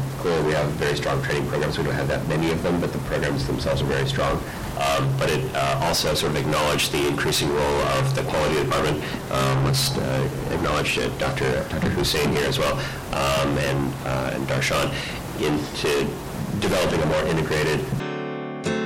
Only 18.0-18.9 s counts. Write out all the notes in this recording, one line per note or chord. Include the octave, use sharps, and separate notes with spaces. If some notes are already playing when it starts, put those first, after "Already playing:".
Already playing: D3 F#3 A3 C4
D3 F#3 A3 C4